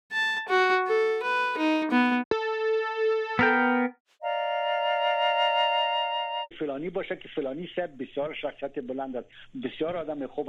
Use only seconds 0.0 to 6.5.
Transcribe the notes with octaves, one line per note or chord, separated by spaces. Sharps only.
A5
F#4
A4
B4
D#4
B3
A4
B3 A#4 G5
D5 D#5 F5 A#5